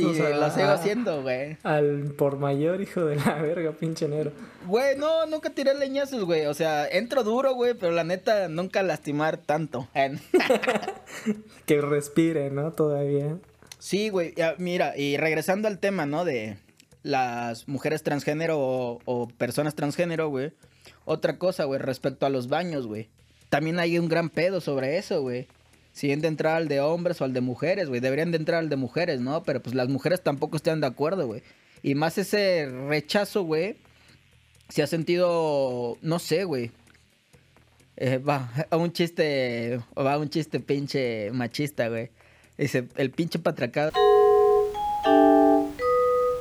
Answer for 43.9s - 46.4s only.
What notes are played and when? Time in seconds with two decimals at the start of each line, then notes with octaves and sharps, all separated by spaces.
43.94 G#4 A#4 F#5 C6
44.74 G#5
45.03 D4 G4 A4 E5 G5 G#5
45.79 B4 D#6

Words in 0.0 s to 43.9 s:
Sí, lo sigo haciendo, güey. Al por mayor hijo de la verga, pinche negro. Güey, no, nunca tiré leñazos, güey. O sea, entro duro, güey, pero la neta, nunca lastimar tanto. que respire, ¿no? Todavía. Sí, güey. Mira, y regresando al tema, ¿no? De las mujeres transgénero o, o personas transgénero, güey. Otra cosa, güey, respecto a los baños, güey. También hay un gran pedo sobre eso, güey si entrar al de hombres o al de mujeres, güey. Deberían de entrar al de mujeres, ¿no? Pero pues las mujeres tampoco están de acuerdo, güey. Y más ese rechazo, güey. Se ha sentido, no sé, güey. Eh, va, a un chiste, va un chiste pinche machista, güey. Dice, el pinche patracado